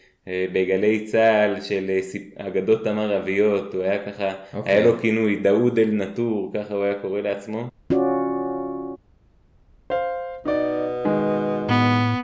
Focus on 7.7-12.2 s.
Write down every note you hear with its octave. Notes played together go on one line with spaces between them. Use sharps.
C#4 F4 F#4 D5
C5 F5
B2 D#4 D5
D#3 G#3
A2 B3